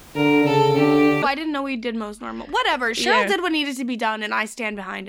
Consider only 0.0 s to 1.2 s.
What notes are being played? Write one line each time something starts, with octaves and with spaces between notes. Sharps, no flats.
D3 A#4
C#3 A4
D3 G4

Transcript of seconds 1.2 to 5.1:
Oh, I didn't know we did most normal. Whatever. Cheryl Yeah. did what needed to be done, and I stand behind